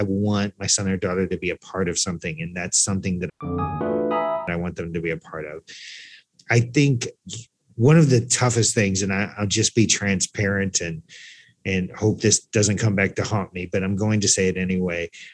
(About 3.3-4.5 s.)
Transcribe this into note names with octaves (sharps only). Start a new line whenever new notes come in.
F2 D3 D6
G1 D#2 G#5 D#6
E3 A3 D4 F4 F#4 B4
E5 G#5 A#5 B5 D#6